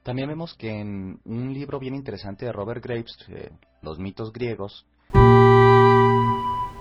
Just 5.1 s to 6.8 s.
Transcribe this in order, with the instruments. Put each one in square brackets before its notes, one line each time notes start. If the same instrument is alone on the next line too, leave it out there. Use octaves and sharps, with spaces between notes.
[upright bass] A#2 A#3 [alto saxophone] G4 [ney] B5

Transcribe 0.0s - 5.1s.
También vemos que en un libro bien interesante de Robert Graves, eh, Los mitos griegos,